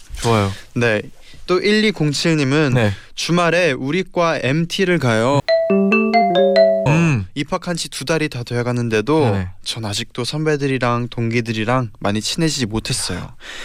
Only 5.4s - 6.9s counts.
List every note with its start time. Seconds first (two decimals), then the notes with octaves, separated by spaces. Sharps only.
5.48 E5
5.70 G3 G4
5.91 A3 G4
6.13 A3 F5
6.22 G3
6.30 F3
6.35 G3 C#5
6.56 E5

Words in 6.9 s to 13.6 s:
음. 입학한 지 두 달이 다 돼가는데도 네네. 전 아직도 선배들이랑 동기들이랑 많이 친해지지 못했어요.